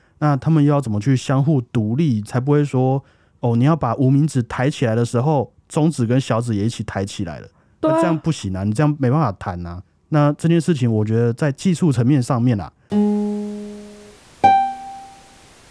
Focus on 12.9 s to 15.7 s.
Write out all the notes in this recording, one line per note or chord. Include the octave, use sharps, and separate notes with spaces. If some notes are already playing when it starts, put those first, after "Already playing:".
G#3
G5